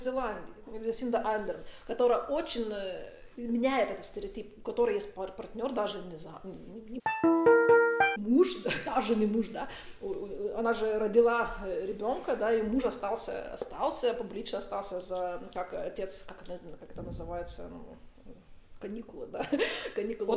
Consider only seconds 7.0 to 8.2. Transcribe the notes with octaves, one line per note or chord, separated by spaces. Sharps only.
A5
E4
A#4
A#4
G5